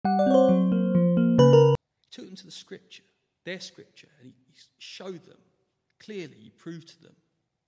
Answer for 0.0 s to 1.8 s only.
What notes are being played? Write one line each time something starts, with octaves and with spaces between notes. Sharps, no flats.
G3 F#5
D5
C4 C#5
C5
F#3
A#3
F3
A#3
C#3 B4
A#4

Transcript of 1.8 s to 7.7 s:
He took them to the scripture, their scripture, and he, he showed them clearly, he proved to them